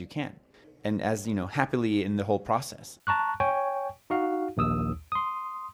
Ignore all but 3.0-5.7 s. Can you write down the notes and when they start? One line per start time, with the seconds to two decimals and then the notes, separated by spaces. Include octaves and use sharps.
3.07 A5 A#5 C#6 F#6
3.40 C#5 G5 G#5 C#6
4.10 D#4 F#4 F5
4.57 A#1 D#2 D#6 E6
5.12 C6 D#6